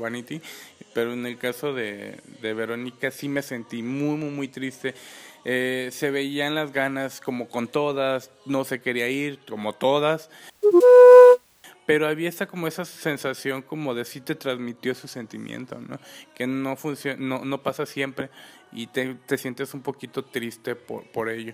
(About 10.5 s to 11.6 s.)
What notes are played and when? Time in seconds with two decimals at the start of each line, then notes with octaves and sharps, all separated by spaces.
10.63 G#4
10.72 F4
10.81 B4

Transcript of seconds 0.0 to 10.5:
Vanity. Pero en el caso de, de Verónica sí me sentí muy, muy, muy triste. Eh, se veían las ganas como con todas, no se quería ir como todas,